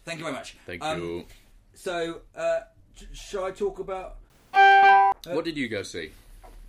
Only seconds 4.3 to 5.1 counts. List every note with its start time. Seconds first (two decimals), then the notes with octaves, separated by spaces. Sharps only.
4.55 G4 G5
4.72 G5
4.89 B5